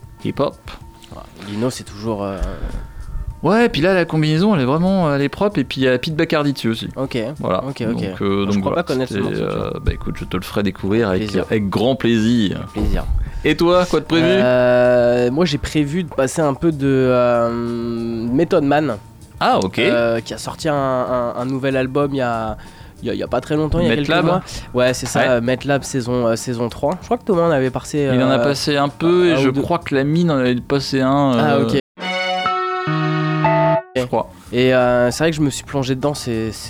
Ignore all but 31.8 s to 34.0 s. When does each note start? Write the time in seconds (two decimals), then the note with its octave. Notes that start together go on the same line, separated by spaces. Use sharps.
31.99 F#3 F#5
32.46 F#4 E6
32.87 D#3
33.44 E5 A5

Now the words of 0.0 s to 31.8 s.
hip-hop. Lino, c'est toujours. Ouais, et puis là, la combinaison, elle est vraiment elle est propre, et puis il y a Pete Bacardi dessus aussi. Ok. Voilà. Ok, ok. Donc, euh, Je donc crois voilà, pas connaître ce morceau, euh, bah écoute, je te le ferai découvrir avec, Plaisir. avec grand plaisir. Plaisir. Et toi, quoi de prévu? Euh, moi, j'ai prévu de passer un peu de Method Man, Ah, ok. qui a sorti un, un- un nouvel album il y a. Il y, a, il y a pas très longtemps, il y a quelques Metlab mois. Ouais, c'est ça, Ouais. Metlab saison, euh, saison 3. Je crois que Thomas en avait passé. Il en a euh, passé un peu, et je deux. crois que la mine en avait passé un, Ah, euh, ok.